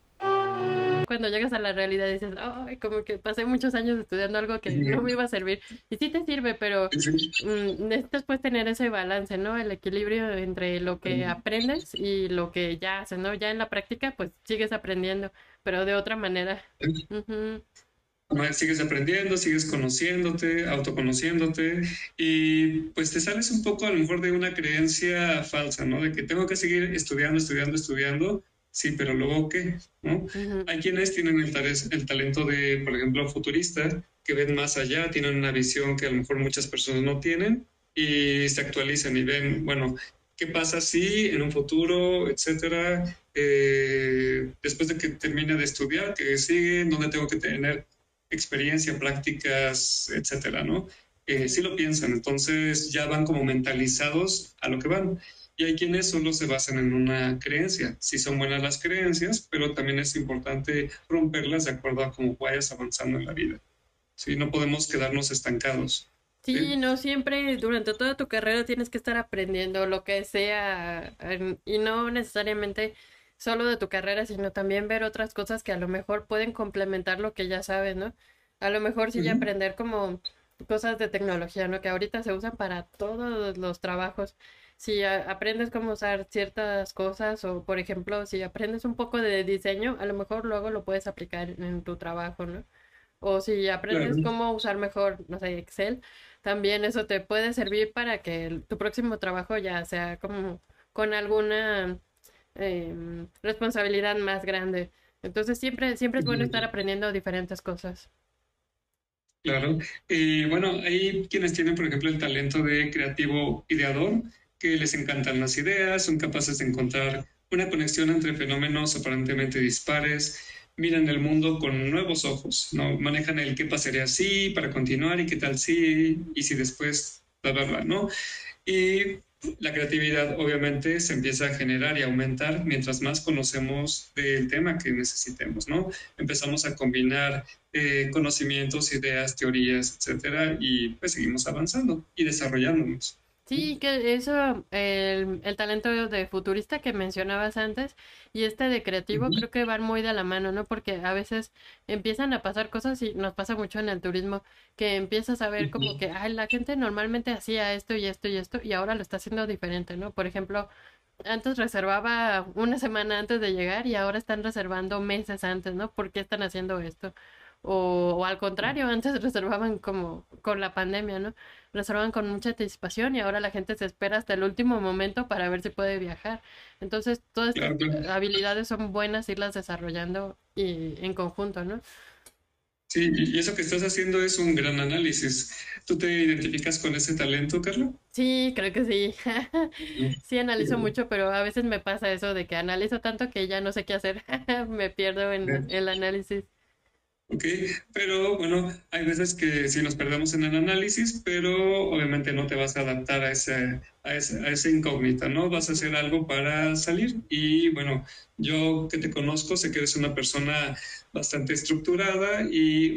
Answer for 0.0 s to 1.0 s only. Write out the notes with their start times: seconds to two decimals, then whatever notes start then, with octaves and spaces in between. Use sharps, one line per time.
0.21 A#2 G4
0.56 D3 F#4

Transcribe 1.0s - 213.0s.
cuando llegas a la realidad dices, ay, como que pasé muchos años estudiando algo que no me iba a servir y sí te sirve, pero mm, necesitas pues tener ese balance, ¿no? El equilibrio entre lo que aprendes y lo que ya haces, ¿no? Ya en la práctica pues sigues aprendiendo, pero de otra manera sigues aprendiendo, sigues conociéndote, autoconociéndote y pues te sales un poco a lo mejor de una creencia falsa, ¿no? De que tengo que seguir estudiando, estudiando, estudiando. Sí, pero luego qué, ¿no? Hay quienes tienen el, el talento de, por ejemplo, futurista, que ven más allá, tienen una visión que a lo mejor muchas personas no tienen y se actualizan y ven, bueno, qué pasa si en un futuro, etcétera, eh, después de que termine de estudiar, que sigue, dónde tengo que tener experiencia, prácticas, etcétera, ¿no? Eh, sí lo piensan, entonces ya van como mentalizados a lo que van. Y hay quienes solo se basan en una creencia. Sí son buenas las creencias, pero también es importante romperlas de acuerdo a cómo vayas avanzando en la vida. Sí, no podemos quedarnos estancados. Sí, no siempre durante toda tu carrera tienes que estar aprendiendo lo que sea y no necesariamente solo de tu carrera, sino también ver otras cosas que a lo mejor pueden complementar lo que ya sabes, ¿no? A lo mejor sí aprender como cosas de tecnología, ¿no? Que ahorita se usan para todos los trabajos. Si aprendes cómo usar ciertas cosas o, por ejemplo, si aprendes un poco de diseño, a lo mejor luego lo puedes aplicar en tu trabajo, ¿no? O si aprendes cómo usar mejor, no sé, Excel, también eso te puede servir para que tu próximo trabajo ya sea como con alguna eh, responsabilidad más grande. Entonces siempre, siempre es bueno estar aprendiendo diferentes cosas. Claro. Y bueno, hay quienes tienen, por ejemplo, el talento de creativo ideador, que les encantan las ideas, son capaces de encontrar una conexión entre fenómenos aparentemente dispares, miran el mundo con nuevos ojos, ¿no? Manejan el qué pasaría si para continuar y qué tal si y si después, la verdad, ¿no? Y la creatividad obviamente se empieza a generar y aumentar mientras más conocemos del tema que necesitemos, ¿no? Empezamos a combinar eh, conocimientos, ideas, teorías, etcétera, y pues seguimos avanzando y desarrollándonos. Sí, que eso, el, el, talento de futurista que mencionabas antes y este de creativo creo que van muy de la mano, ¿no? Porque a veces empiezan a pasar cosas y nos pasa mucho en el turismo, que empiezas a ver como que, ay, la gente normalmente hacía esto y esto y esto y ahora lo está haciendo diferente, ¿no? Por ejemplo, antes reservaba una semana antes de llegar y ahora están reservando meses antes, ¿no? ¿Por qué están haciendo esto? O, al contrario, antes reservaban como con la pandemia, ¿no? Reservaban con mucha anticipación y ahora la gente se espera hasta el último momento para ver si puede viajar. Entonces, todas estas habilidades son buenas irlas desarrollando y en conjunto, ¿no? Sí, y eso que estás haciendo es un gran análisis. ¿Tú te identificas con ese talento, Carlos? Sí, creo que sí. sí, analizo mucho, pero a veces me pasa eso de que analizo tanto que ya no sé qué hacer. me pierdo en el análisis. ¿Ok? Pero bueno, hay veces que sí nos perdemos en el análisis, pero obviamente no te vas a adaptar a esa, a esa, incógnita, ¿no? Vas a hacer algo para salir y bueno, yo que te conozco sé que eres una persona bastante estructurada y